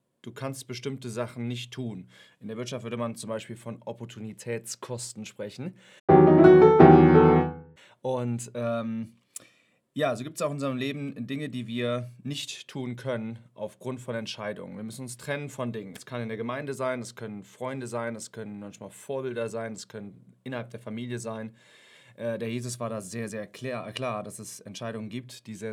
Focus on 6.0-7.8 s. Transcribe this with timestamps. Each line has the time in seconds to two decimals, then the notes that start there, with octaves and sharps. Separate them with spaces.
6.09 E2 D#3 F#3 G4
6.27 D#4
6.38 E4
6.44 F#4
6.62 A4
6.79 E2 D#3 F#3 G4
7.15 A4